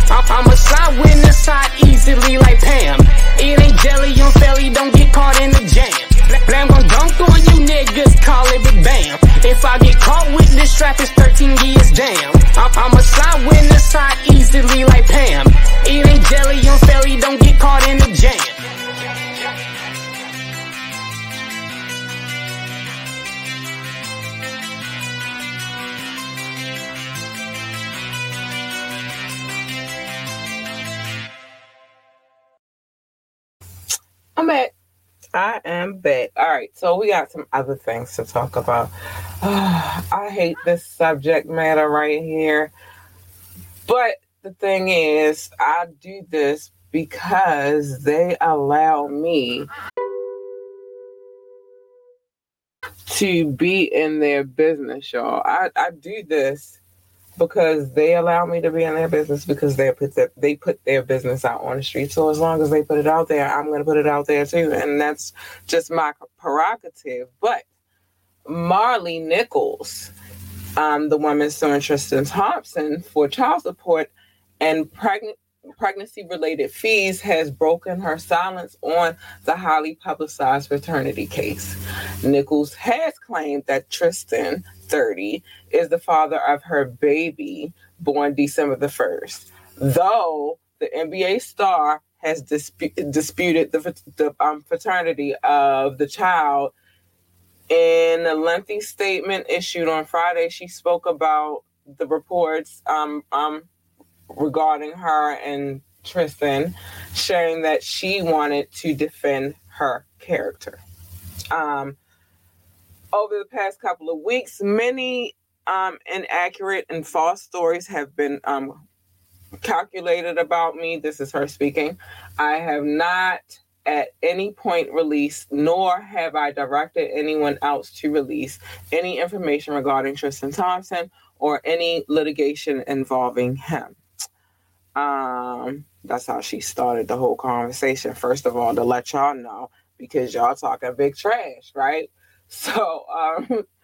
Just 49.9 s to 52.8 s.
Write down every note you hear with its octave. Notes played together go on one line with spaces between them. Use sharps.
G4 G#4 B4